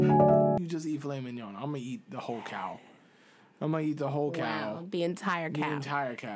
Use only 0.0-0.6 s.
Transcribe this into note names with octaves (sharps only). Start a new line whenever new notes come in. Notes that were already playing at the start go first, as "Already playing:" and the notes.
Already playing: D3 F#3 A3
G#5
D5
E5